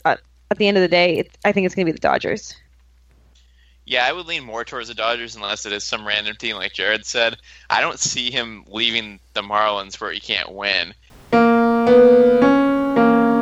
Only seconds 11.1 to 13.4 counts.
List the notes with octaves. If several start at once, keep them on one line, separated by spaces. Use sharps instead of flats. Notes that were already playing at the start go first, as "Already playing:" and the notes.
A#3
B3
C#4
A#3